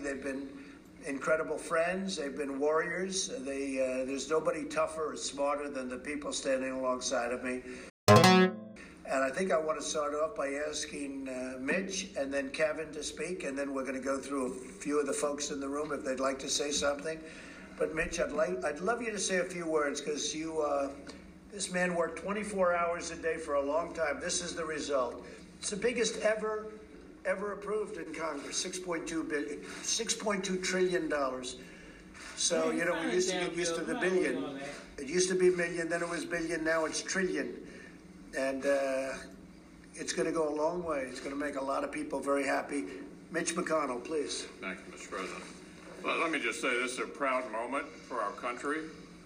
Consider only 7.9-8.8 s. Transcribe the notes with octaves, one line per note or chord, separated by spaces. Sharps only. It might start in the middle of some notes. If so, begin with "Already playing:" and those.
G#2
E3
F#3